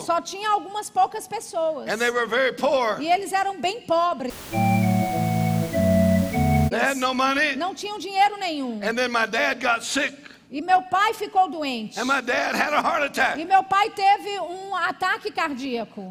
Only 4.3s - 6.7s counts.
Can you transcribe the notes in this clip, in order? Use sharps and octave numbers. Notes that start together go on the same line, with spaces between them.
A2 F#3 A3 G5
F#5
A2 E3 A3
F#2 F#3 A3 E5
E2 D3 A3 F#5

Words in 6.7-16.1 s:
They had no money. Não tinham dinheiro nenhum. And then my dad got sick. E meu pai ficou doente. And my dad had a heart E meu pai teve um ataque cardíaco.